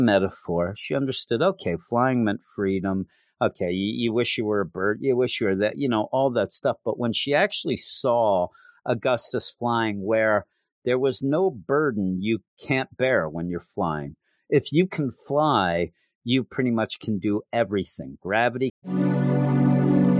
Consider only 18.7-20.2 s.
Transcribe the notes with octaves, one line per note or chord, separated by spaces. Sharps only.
C#3 F#3 B3 D4